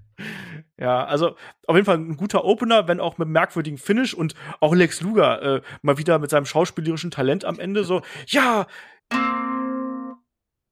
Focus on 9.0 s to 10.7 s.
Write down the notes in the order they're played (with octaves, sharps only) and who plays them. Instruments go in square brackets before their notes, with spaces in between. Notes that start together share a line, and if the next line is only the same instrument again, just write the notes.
[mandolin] A#3 C4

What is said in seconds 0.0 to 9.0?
Ja, also auf jeden Fall ein guter Opener, wenn auch mit merkwürdigen Finish und auch Lex Luger äh, mal wieder mit seinem schauspielerischen Talent am Ende so, ja,